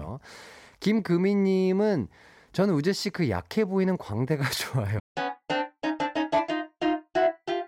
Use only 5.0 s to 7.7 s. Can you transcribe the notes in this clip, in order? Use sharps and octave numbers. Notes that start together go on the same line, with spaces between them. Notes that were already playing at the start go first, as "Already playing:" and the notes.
B3 C#4
C4 D4
C#4 D#4
C4 D4
C#4 D#4
D4 E4
D#4 F4
D#4 F4
E4 F#4
F4 G4